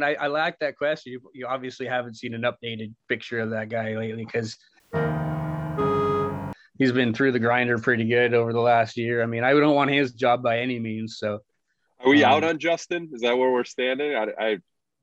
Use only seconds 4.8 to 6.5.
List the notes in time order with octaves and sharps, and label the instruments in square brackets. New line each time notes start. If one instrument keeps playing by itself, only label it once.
[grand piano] F1 D#2 D#3 A#3 [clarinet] A#4
[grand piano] G1 F2 C#3 [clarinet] G#4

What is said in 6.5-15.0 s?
he's been through the grinder pretty good over the last year. I mean, I don't want his job by any means. So, Are we Um, out on Justin? Is that where we're standing? I, I